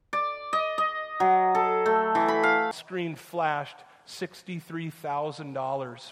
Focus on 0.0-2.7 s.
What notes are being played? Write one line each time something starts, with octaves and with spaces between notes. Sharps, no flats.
D5
D#5
D#5
F#3
A4
A3
E3
B5
F5